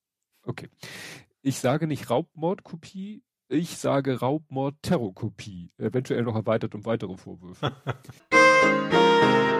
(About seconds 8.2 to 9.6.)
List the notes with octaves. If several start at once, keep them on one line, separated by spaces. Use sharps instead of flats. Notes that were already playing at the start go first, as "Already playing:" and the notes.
D#3 A#3 D#4 C5
D#3 G#3 C#4
F3 G#3 C#4 F4 A#4
C3 D#3 G#3 C4